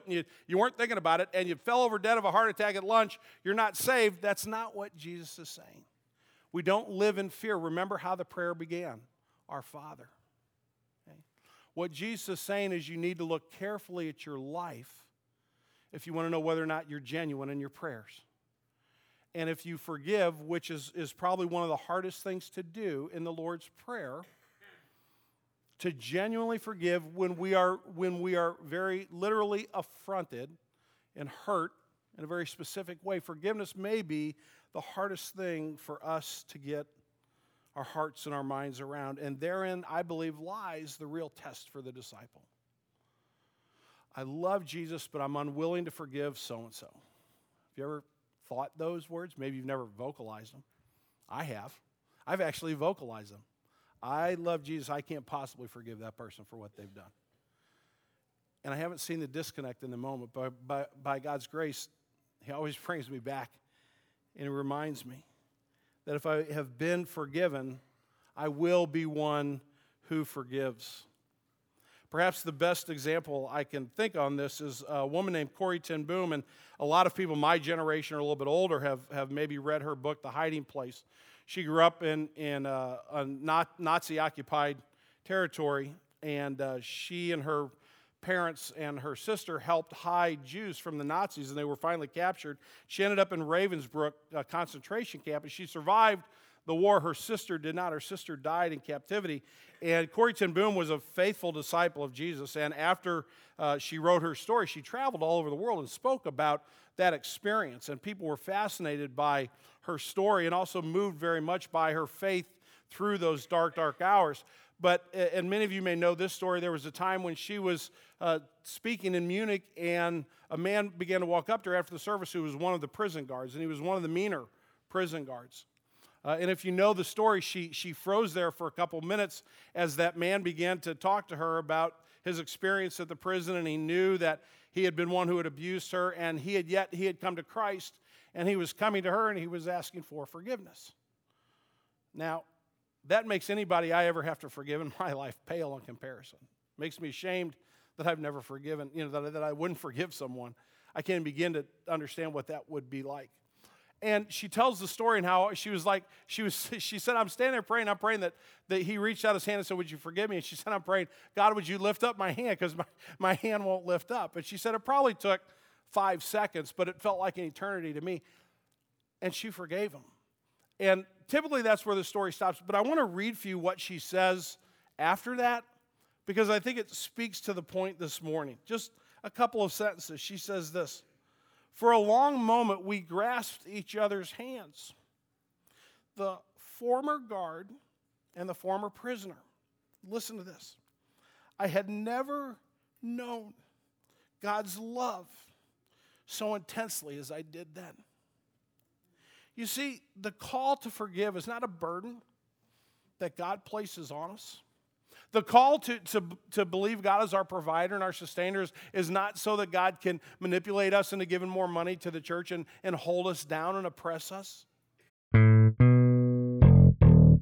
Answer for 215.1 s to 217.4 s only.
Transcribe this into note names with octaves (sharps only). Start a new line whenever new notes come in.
A2
B2
F1
D#1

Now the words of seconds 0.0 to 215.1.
and you, you weren't thinking about it and you fell over dead of a heart attack at lunch, you're not saved. That's not what Jesus is saying. We don't live in fear. Remember how the prayer began Our Father. What Jesus is saying is you need to look carefully at your life if you want to know whether or not you're genuine in your prayers. And if you forgive, which is, is probably one of the hardest things to do in the Lord's Prayer, to genuinely forgive when we are, when we are very literally affronted and hurt in a very specific way. Forgiveness may be the hardest thing for us to get our hearts and our minds around. And therein, I believe, lies the real test for the disciple. I love Jesus, but I'm unwilling to forgive so and so. Have you ever thought those words? Maybe you've never vocalized them. I have. I've actually vocalized them. I love Jesus. I can't possibly forgive that person for what they've done. And I haven't seen the disconnect in the moment, but by, by God's grace, He always brings me back and he reminds me that if I have been forgiven, I will be one who forgives. Perhaps the best example I can think on this is a woman named Corrie Ten Boom, and a lot of people my generation or a little bit older have, have maybe read her book, The Hiding Place. She grew up in, in a, a Nazi occupied territory, and uh, she and her parents and her sister helped hide Jews from the Nazis, and they were finally captured. She ended up in Ravensbrück a concentration camp, and she survived the war. Her sister did not. Her sister died in captivity. And Corrie Ten Boom was a faithful disciple of Jesus. And after uh, she wrote her story, she traveled all over the world and spoke about that experience. And people were fascinated by her story and also moved very much by her faith through those dark, dark hours. But, and many of you may know this story, there was a time when she was uh, speaking in Munich, and a man began to walk up to her after the service who was one of the prison guards, and he was one of the meaner prison guards. Uh, and if you know the story, she, she froze there for a couple minutes as that man began to talk to her about his experience at the prison, and he knew that he had been one who had abused her, and he had yet he had come to Christ, and he was coming to her, and he was asking for forgiveness. Now, that makes anybody I ever have to forgive in my life pale in comparison. Makes me ashamed that I've never forgiven, you know, that, that I wouldn't forgive someone. I can't begin to understand what that would be like. And she tells the story and how she was like, she was, she said, I'm standing there praying, I'm praying that, that he reached out his hand and said, Would you forgive me? And she said, I'm praying, God, would you lift up my hand? Because my, my hand won't lift up. And she said, It probably took five seconds, but it felt like an eternity to me. And she forgave him. And typically that's where the story stops, but I want to read for you what she says after that because I think it speaks to the point this morning. Just a couple of sentences. She says this For a long moment, we grasped each other's hands. The former guard and the former prisoner. Listen to this. I had never known God's love so intensely as I did then. You see, the call to forgive is not a burden that God places on us. The call to, to, to believe God is our provider and our sustainer is, is not so that God can manipulate us into giving more money to the church and, and hold us down and oppress us.